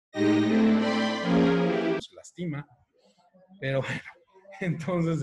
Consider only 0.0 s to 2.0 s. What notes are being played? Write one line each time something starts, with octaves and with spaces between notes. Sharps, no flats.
A2 G#3 D#4 G4 D#5 A#6
A3 C4 D4 E4 A4
D5 G5 B5 C6
F3 A#3 C#4 G#4 A#4
E3 E4 G4